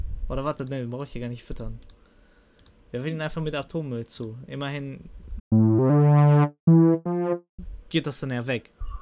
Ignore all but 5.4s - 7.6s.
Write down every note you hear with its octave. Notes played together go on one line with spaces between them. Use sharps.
A2
C3
D3
E3
F3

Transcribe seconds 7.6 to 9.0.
geht das dann ja weg.